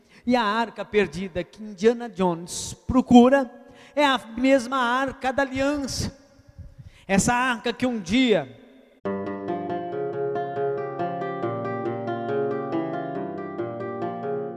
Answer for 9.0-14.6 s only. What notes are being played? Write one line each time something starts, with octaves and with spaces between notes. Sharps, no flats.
G2
G2
F3
F3
C#3
C#3
F4
C#3
G4
F3
G4
A#2
G4
A#2
F4
C#3
G4
E3
F4
G2
G4
A#2
G4
F3
C#3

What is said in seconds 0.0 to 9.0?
E a arca perdida que Indiana Jones procura é a mesma arca da aliança. Essa arca que um dia